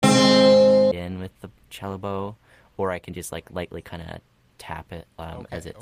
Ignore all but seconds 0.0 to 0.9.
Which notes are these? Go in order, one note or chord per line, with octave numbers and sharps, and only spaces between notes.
G#2 D#3 G#3 C4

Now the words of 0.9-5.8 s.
in with the cello bow, or I can just like lightly kind of tap it um, Okay, as it okay.